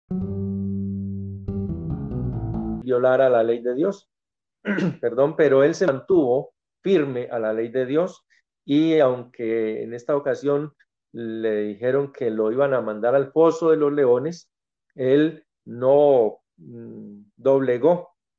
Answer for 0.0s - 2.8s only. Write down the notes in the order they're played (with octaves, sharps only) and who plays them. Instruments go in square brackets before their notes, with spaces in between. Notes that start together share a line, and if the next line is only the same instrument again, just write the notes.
[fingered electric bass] F#3
G2 G3
G2 G3
E2 E3
C#2 C#3
B1 B2
B2
A1 A2
A1 A2